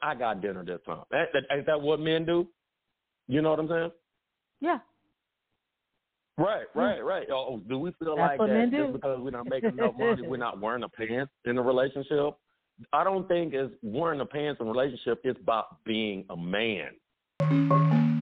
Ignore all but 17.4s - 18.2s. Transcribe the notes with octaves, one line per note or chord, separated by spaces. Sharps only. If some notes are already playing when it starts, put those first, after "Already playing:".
Already playing: D#3
C#4
D#3
A#3